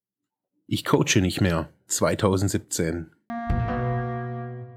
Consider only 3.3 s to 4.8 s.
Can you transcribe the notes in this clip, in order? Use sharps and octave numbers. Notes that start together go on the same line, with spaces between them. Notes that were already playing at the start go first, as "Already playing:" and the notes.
Already playing: A#3
B2
A#2
B2